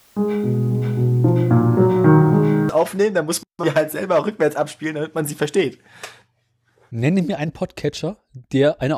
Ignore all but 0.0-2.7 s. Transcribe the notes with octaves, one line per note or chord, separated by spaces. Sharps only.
G#3
B2
G#3
B2
F3
A#2
F#3
D#3
G#3